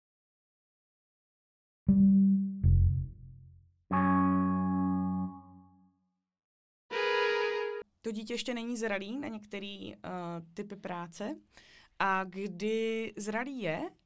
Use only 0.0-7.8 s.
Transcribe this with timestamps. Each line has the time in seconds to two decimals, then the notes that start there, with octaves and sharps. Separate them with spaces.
1.88 G3
2.64 F1
3.91 F#2 C#4
6.92 G#4 A#4 B4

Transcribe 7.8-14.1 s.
to dítě ještě není zralý na některé uh, typy práce a kdy zralý je